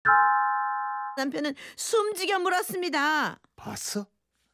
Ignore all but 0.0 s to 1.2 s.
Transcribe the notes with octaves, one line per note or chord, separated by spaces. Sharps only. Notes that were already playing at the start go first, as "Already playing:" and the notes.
G#5 C6 E6 F6 G6 A6